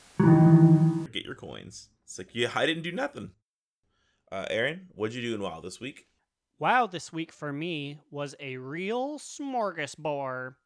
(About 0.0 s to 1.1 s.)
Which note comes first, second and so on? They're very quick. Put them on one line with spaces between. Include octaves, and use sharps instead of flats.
F#3 E3 D#3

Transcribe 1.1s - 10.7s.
Get your coins. It's like, yeah, I didn't do nothing. Uh, Aaron, what'd you do in WoW this week? Wow, this week for me was a real smorgasbord.